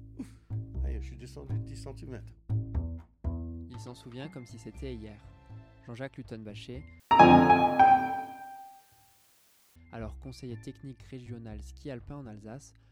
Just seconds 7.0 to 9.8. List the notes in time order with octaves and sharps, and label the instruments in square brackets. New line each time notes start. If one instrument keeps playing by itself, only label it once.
[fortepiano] A#5
F2 D3 F3 C4 G#5
G#5
G5